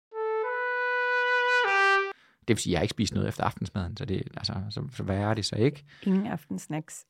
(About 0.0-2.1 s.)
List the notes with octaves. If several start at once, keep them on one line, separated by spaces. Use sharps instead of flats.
A4
B4
G4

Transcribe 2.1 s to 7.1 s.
Det vil sige, at jeg har ikke spist noget efter aftensmaden, så, det, altså, så, så hvad er det så ikke? Ingen aftensnacks.